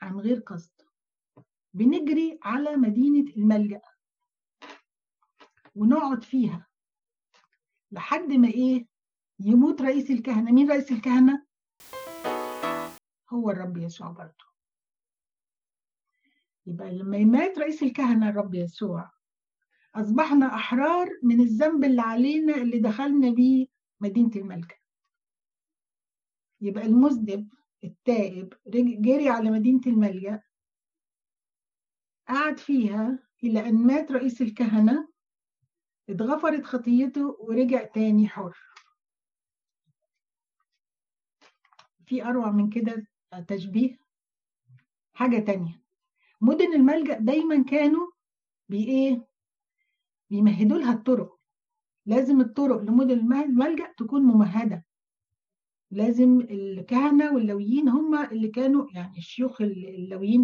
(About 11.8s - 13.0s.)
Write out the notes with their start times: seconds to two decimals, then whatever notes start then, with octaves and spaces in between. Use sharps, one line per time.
11.93 C5
12.07 E4
12.24 B3 D#4 F#4 G#4 A4 C#5
12.62 E2 B3 D4 E5 C#6 D#6